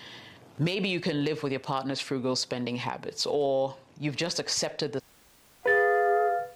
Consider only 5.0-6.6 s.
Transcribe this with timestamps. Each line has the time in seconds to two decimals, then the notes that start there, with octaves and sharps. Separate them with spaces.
5.66 G#4 B4 F5 A6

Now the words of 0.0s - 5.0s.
Maybe you can live with your partner's frugal spending habits, or you've just accepted the